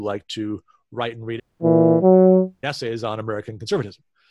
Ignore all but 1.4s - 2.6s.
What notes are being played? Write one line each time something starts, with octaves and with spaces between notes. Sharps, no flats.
A#2 E3
F#3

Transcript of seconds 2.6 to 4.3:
essays on American conservatism.